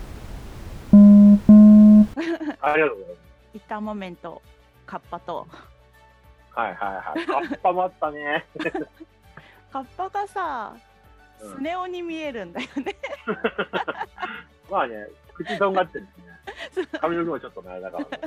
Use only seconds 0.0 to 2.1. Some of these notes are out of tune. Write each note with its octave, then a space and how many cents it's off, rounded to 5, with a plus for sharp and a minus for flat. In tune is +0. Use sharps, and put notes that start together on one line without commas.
G#3 -25
G#3 +30